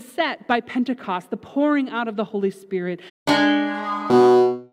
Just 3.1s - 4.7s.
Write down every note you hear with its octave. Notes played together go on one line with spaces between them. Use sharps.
G#3 D4
B2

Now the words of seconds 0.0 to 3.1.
set by Pentecost, the pouring out of the Holy Spirit,